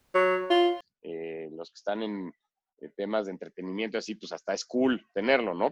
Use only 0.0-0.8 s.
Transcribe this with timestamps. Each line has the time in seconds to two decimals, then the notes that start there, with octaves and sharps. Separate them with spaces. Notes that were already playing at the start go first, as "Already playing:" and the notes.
0.15 F#3
0.50 F4